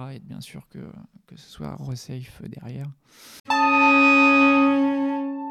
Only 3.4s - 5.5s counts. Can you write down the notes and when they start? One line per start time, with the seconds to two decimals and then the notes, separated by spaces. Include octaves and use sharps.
3.50 C#4 A5 D#6